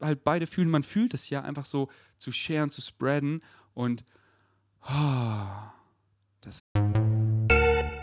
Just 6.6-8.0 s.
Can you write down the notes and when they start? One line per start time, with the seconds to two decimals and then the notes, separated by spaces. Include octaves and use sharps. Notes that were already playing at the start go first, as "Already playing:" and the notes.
6.75 G#2
6.95 A2
7.50 D2 A#4 F#5 A5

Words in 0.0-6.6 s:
halt beide fühlen, man fühlt es ja, einfach so zu sharen, zu spreaden und oh, das